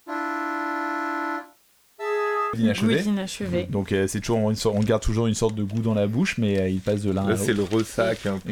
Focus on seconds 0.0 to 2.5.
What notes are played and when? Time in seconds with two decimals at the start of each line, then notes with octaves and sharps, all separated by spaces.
0.08 D4 E4 F4
2.00 G#4 E5 A5 E6